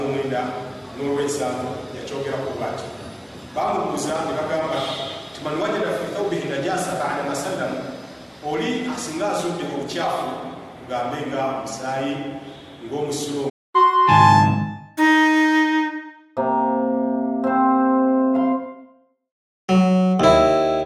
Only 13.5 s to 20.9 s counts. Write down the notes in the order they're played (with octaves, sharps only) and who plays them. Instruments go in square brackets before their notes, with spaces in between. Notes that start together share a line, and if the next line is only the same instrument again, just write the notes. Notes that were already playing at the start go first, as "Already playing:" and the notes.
[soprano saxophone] F#4 [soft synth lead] C6
[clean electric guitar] C#2 G#2 D#3 [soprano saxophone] G#5 [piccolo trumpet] A5
[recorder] D#4
[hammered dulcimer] C3 A#3
C4 C5
C5 F5 C6
[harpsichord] F#3
D#2 E4